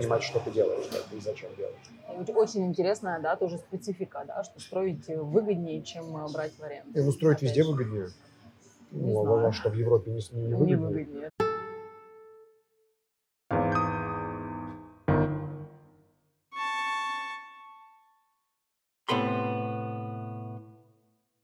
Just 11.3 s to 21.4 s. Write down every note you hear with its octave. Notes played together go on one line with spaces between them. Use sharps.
A4
G#1 E2 F5
D#6 G6
G1 D#3
A5 C#6
A2 C3 B3 A4 B5 C6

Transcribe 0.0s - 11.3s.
понимать, что ты делаешь, да, и зачем делаешь. Очень- интересная, да, тоже специфика, да, что строить выгоднее, чем э, брать в аренду. И, ну, строить Опять везде выгоднее. Не Ну, а знаю. а что в Европе не, не Не выгоднее? выгоднее.